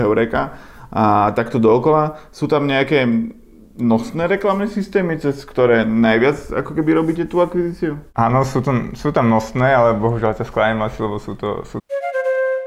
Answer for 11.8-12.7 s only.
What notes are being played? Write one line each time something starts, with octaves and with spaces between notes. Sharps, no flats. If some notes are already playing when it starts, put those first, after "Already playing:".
C#5
F5
C5
C5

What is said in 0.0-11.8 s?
Heureka a takto dookola. Sú tam nejaké nosné reklamné systémy, cez ktoré najviac ako keby robíte tú akvizíciu? Áno, sú, to, sú tam nosné, ale bohužiaľ ťa sklánim asi, lebo sú to, sú